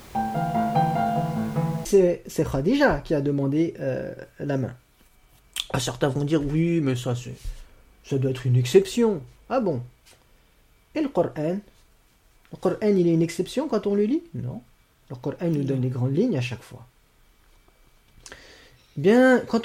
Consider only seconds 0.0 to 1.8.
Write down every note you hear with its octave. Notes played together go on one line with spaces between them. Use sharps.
A2 G5
E3 F5
A2 F5
E3 G5
A2 F5
E3
A2
E3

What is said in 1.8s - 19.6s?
c'est Khadija qui a demandé euh, la main. Ah, certains vont dire oui, mais ça c'est, ça doit être une exception. Ah bon Et le Coran? Le Coran, il est une exception quand on le lit? Non. Le Coran nous donne les grandes lignes à chaque fois. Bien, quand